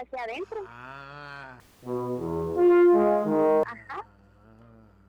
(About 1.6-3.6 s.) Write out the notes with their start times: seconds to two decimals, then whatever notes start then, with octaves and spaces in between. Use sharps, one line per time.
1.85 B2
2.17 E2
2.56 F4
2.93 G#3
3.25 D#3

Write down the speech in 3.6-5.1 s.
Ajá.